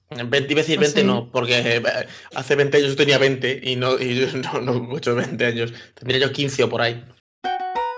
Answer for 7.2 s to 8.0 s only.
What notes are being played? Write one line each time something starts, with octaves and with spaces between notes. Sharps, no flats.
F#4 G5
F#4
B4 A#5